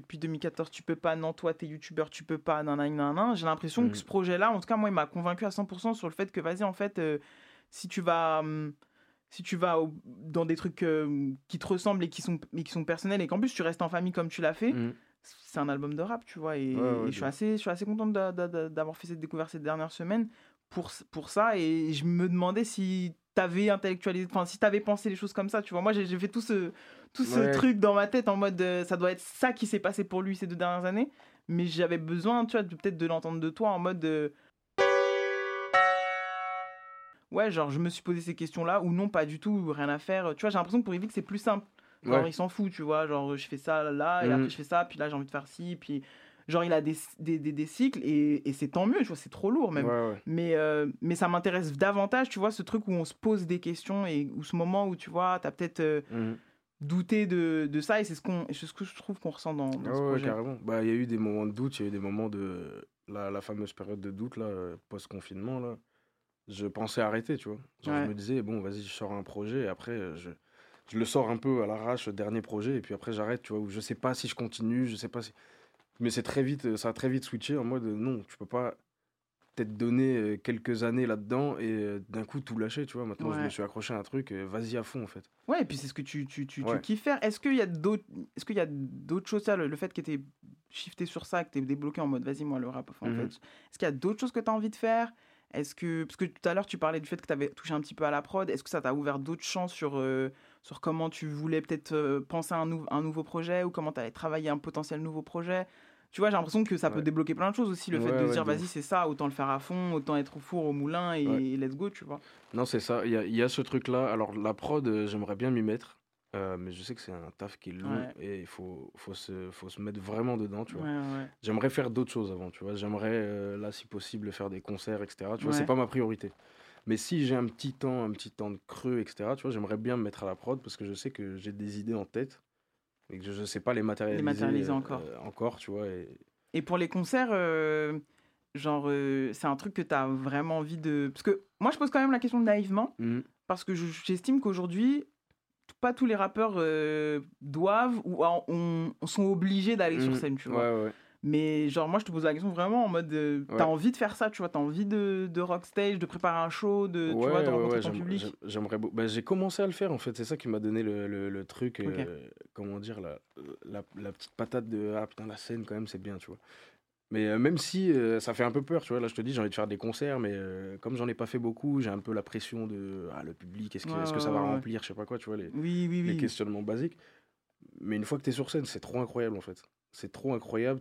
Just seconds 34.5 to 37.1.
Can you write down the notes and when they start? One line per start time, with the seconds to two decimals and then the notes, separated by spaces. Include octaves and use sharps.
34.78 G4 B4 C#5
35.73 C#5 F#5 E6 A#6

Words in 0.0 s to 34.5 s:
depuis 2014, tu peux pas, non, toi, t'es youtubeur, tu peux pas, nan, nan, nan, nan. J'ai l'impression que ce projet-là, en tout cas, moi, il m'a convaincu à 100% sur le fait que, vas-y, en fait, euh, si tu vas. hum, si tu vas dans des trucs euh, qui te ressemblent et qui sont, et qui sont personnels et qu'en plus tu restes en famille comme tu l'as fait, Mhm. c'est un album de rap, tu vois. Et, Ouais, ouais, et je, suis assez, je suis assez contente d'a- d'a- d'a- d'avoir fait cette découverte ces dernières semaines pour, pour ça. Et je me demandais si t'avais intellectualisé, enfin, si t'avais pensé les choses comme ça, tu vois. Moi, j'ai fait tout ce, tout ce Ouais. truc dans ma tête en mode euh, ça doit être ça qui s'est passé pour lui ces deux dernières années. Mais j'avais besoin, tu vois, peut-être de l'entendre de toi en mode.